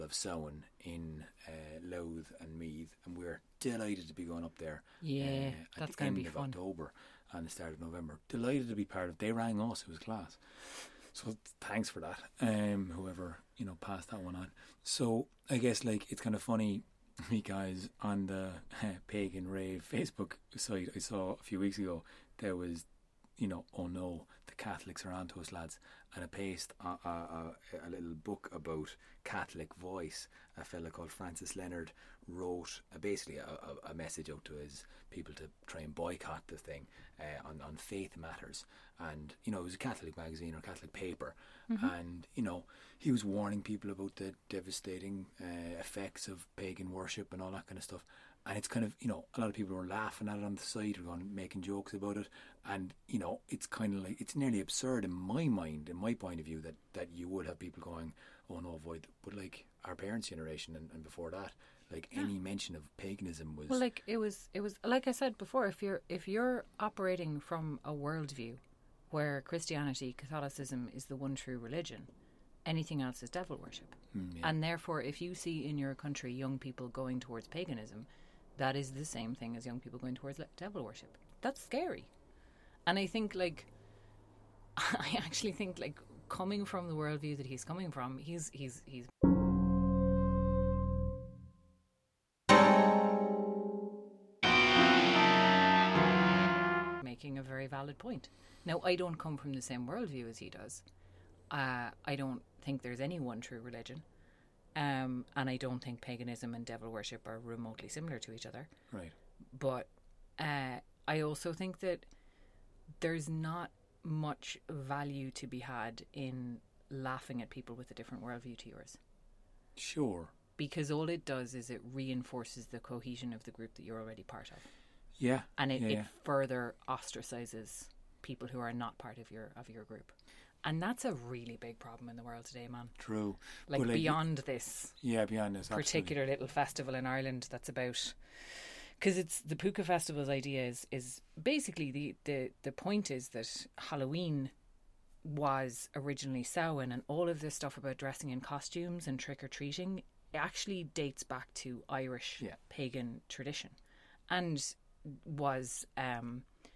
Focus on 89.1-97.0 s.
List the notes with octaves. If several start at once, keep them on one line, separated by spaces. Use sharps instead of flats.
E1 F#3 C#4 C5
G3 G#3 C4 D#4 A4 C#5
A#1 F#2 B3 F#4 G5
F3 C4 E4
D#4 E5 A5
D2 E3 F4